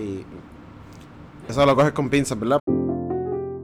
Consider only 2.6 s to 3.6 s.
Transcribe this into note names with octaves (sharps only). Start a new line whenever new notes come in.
F2 C3 F3 A3 D4 G4
F4
F#4
G#4
G4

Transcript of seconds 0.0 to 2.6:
Y eso lo coges con pinzas, ¿verdad?